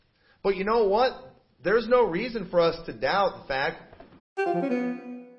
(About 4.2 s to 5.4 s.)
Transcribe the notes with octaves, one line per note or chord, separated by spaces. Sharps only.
G4
F4
F3
C#4
B3